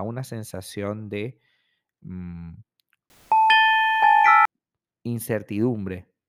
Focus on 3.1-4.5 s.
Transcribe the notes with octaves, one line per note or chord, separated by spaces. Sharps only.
A5
A6 D#7 G7
G#5 A5 A6
E6 F6 B6 D7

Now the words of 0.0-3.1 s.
una sensación de mm,